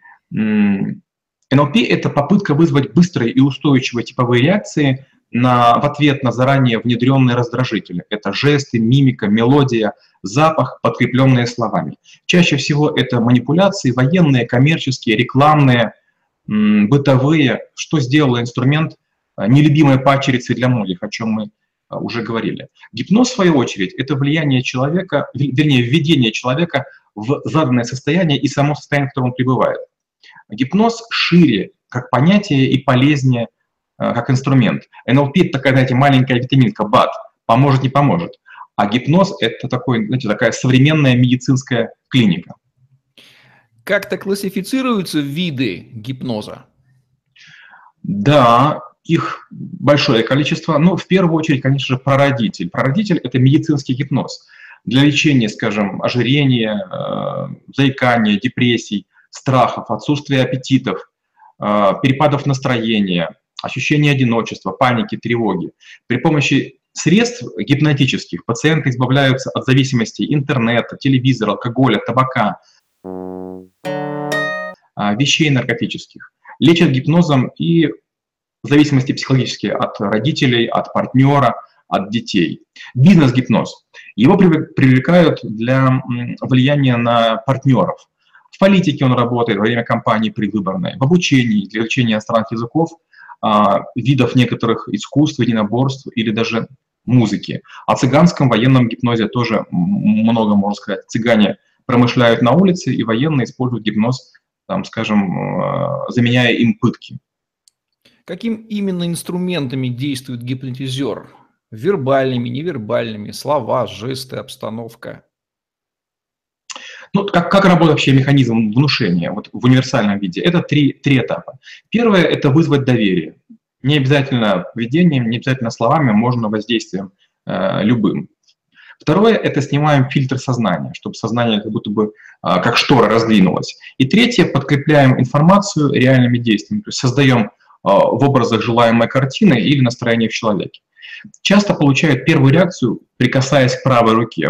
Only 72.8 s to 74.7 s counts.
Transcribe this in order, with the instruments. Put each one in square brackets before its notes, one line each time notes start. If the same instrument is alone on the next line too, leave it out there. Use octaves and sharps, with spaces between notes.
[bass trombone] F#2
[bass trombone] D3 [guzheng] F#3
[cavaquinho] D#5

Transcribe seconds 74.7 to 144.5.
вещей наркотических. Лечат гипнозом и зависимости психологические от родителей, от партнера, от детей. Бизнес-гипноз. Его привлекают для влияния на партнеров. В политике он работает во время кампании предвыборной, в обучении, для изучения иностранных языков, а, видов некоторых искусств, единоборств или даже музыки. О цыганском военном гипнозе тоже много можно сказать. Цыгане промышляют на улице, и военные используют гипноз, там, скажем, э, заменяя им пытки. Каким именно инструментами действует гипнотизер? Вербальными, невербальными, слова, жесты, обстановка? Ну, как, как работает вообще механизм внушения вот в универсальном виде? Это три, три этапа. Первое– это вызвать доверие. Не обязательно поведением, не обязательно словами, можно воздействием э, любым. Второе– это снимаем фильтр сознания, чтобы сознание как будто бы э, как штора раздвинулось. И третье– подкрепляем информацию реальными действиями, то есть создаем э, в образах желаемой картины или настроение в человеке. Часто получают первую реакцию, прикасаясь к правой руке.